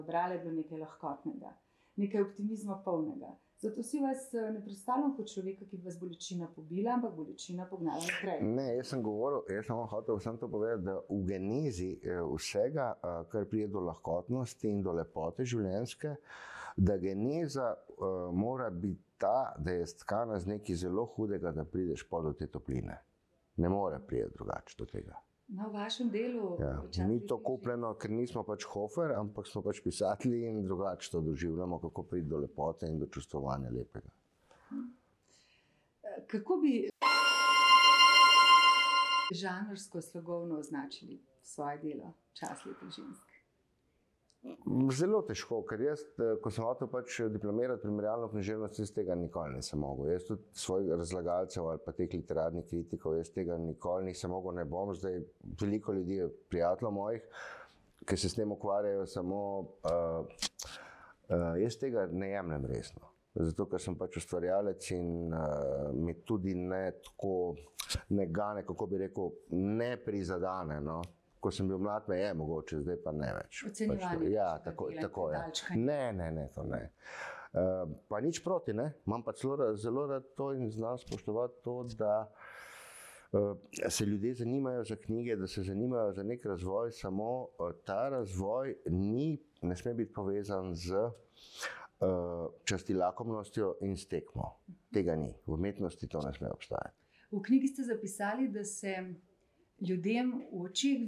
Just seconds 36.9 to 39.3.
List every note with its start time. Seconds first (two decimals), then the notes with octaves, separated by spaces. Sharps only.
37.03 C6 F6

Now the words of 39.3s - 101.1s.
žanrsko slogovno označili svoje delo, čas lepih žensk? Zelo težko, ker jaz, ko sem hotel pač diplomirati primerjalno književnost, iz tega nikoli nisem mogel. Jaz tudi svojih razlagalcev ali pa teh literarnih kritikov, jaz tega nikoli nisem mogel, ne bom. Zdaj veliko ljudi je prijateljev mojih, ki se s tem ukvarjajo, samo uh, uh, jaz tega ne jemljem resno. Zato, ker sem pač ustvarjalec in uh, mi tudi ne tako, ne gane, kako bi rekel, ne prizadene. No? Ko sem bil mlad, me je mogoče, zdaj pa ne več. Pač, ja, tako, tako je. Ne, ne, ne, to ne. Uh, pa nič proti, ne? imam pa zelo, zelo rad to in znam spoštovati to, da uh, se ljudje zanimajo za knjige, da se zanimajo za nek razvoj, samo eh, ta razvoj ni, ne sme biti povezan z uh, časti lakomnostjo in stekmo. Tega ni, v umetnosti to ne sme obstajati. V knjigi ste zapisali, da se ljudem v očeh